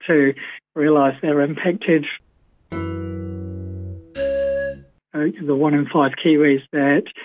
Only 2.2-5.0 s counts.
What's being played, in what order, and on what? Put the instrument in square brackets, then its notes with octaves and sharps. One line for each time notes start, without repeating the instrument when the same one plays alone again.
[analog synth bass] F#2 [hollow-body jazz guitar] E3
[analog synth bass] C#2 [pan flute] C#5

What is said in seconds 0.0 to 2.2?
to realise they're impacted.